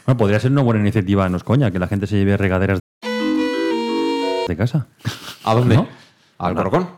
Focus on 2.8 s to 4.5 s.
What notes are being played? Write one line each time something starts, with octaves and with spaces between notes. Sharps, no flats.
A3 B4
C4 D#4
C#4 B4
E4 G4
A#3 A#4
C#4 E4 G#4
C#4
F#4 B4 E5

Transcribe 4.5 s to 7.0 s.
de casa. ¿A dónde? ¿No? ¿Al Corcón?